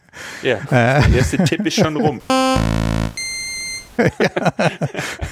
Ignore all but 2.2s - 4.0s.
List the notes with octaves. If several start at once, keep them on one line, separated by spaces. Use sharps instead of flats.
C4
A1
C7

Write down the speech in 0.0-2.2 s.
Ja, äh. der erste Tipp ist schon rum.